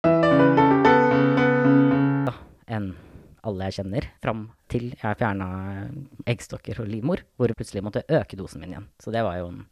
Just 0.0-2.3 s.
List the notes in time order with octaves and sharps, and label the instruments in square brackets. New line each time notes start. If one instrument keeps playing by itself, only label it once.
[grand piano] E3 E5
D5
C#3
B4
C#3 A4
G4
B3 A4
C#3
B3
C#3
C#3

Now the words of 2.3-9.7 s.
da, enn alle jeg kjenner, fram til jeg fjerna eggstokker og livmor, hvor jeg plutselig måtte øke dosen min igjen. Så det var jo